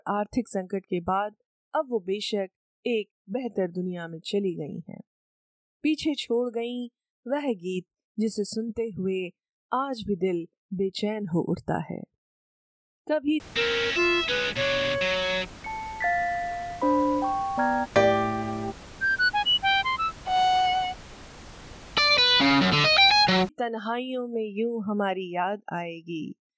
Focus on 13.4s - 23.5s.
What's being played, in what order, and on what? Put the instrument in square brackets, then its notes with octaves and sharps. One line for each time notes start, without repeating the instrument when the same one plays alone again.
[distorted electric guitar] C4 C#4 [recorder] A#4
[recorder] F4 [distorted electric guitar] E5
[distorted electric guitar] G#3 C#4 [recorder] B4
[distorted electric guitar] B2 D4 [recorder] C#5
[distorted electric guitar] F#3
[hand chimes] A5 C#7
F5 A6 B6
D4 C5 B5
G5 C#6
B3 D5 G5 A#5 F6 G#6
[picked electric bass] A2 [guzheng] G4 [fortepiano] D5
[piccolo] G6
F#6
G#5
F#7
G5
C6
E6
[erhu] F#5
[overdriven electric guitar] D5
B4
C#3
F#2
D3
D#5
G5
G#5
F#3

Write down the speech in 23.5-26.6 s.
तन्हाइयों में यूँ हमारी याद आएगी,